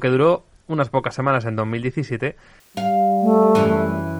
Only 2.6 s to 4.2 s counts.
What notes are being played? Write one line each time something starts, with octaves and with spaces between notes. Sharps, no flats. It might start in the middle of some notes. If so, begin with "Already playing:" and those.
G3 F5
A3
F#2 E3